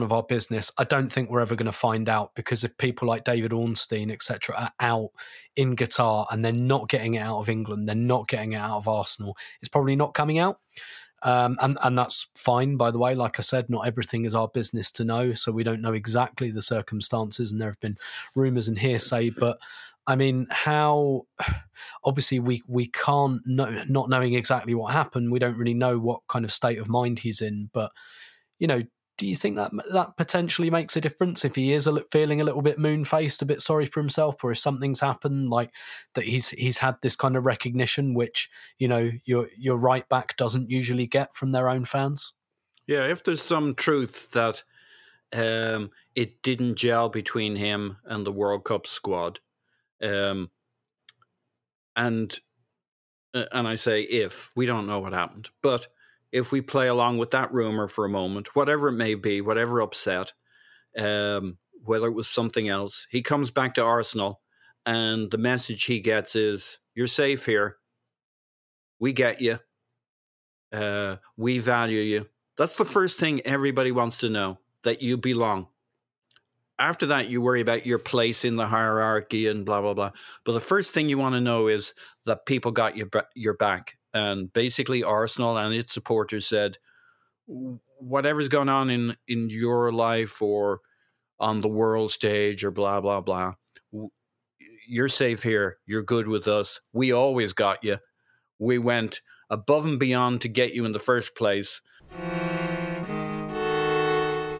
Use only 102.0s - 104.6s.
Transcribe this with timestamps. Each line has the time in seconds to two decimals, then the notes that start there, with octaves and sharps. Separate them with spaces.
102.13 E3 F3 F#4
103.06 D#3 G#3
103.52 D#3 F#4 A4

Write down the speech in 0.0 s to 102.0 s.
of our business. I don't think we're ever going to find out because if people like David Ornstein, etc., are out in Qatar and they're not getting it out of England, they're not getting it out of Arsenal, it's probably not coming out. Um, and and that's fine, by the way. Like I said, not everything is our business to know, so we don't know exactly the circumstances, and there have been rumours and hearsay. But I mean, how obviously we we can't know, not knowing exactly what happened. We don't really know what kind of state of mind he's in, but you know, do you think that that potentially makes a difference if he is a, feeling a little bit moon faced, a bit sorry for himself, or if something's happened like that he's he's had this kind of recognition, which you know your your right back doesn't usually get from their own fans? Yeah, if there's some truth that um, it didn't gel between him and the World Cup squad, um, and uh, and I say if we don't know what happened, but if we play along with that rumor for a moment, whatever it may be, whatever upset, um, whether it was something else, he comes back to Arsenal and the message he gets is, You're safe here. We get you. Uh, we value you. That's the first thing everybody wants to know that you belong. After that, you worry about your place in the hierarchy and blah, blah, blah. But the first thing you want to know is that people got your, your back and basically Arsenal and its supporters said, whatever's going on in in your life or on the world stage or blah blah blah, you're safe here. You're good with us. We always got you. We went above and beyond to get you in the first place